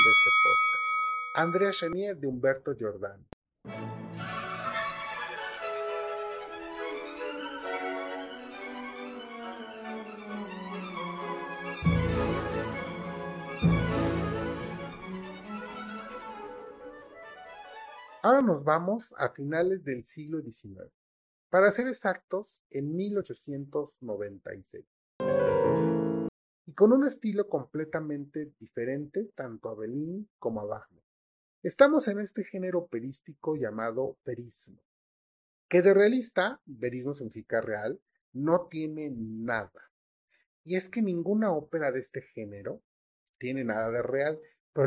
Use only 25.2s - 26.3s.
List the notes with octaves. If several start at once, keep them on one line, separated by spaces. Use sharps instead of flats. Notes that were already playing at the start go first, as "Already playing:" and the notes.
Already playing: D3 G3 B3 C5
C#5
B4
A#4
C#3 E3 A3